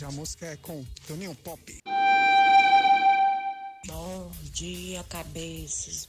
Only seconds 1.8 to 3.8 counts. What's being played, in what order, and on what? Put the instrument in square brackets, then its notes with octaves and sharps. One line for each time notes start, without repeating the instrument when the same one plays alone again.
[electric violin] G5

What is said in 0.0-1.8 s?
E a música é com Toninho Pop.